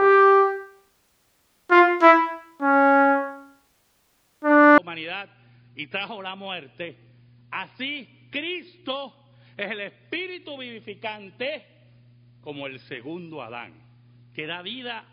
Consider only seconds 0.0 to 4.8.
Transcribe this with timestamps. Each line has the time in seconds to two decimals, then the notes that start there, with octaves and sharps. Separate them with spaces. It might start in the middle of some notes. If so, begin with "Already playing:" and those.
Already playing: G4
1.71 F4
2.02 E4
2.62 C#4
4.44 D4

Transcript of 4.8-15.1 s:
humanidad y trajo la muerte, así Cristo es el espíritu vivificante como el segundo Adán, que da vida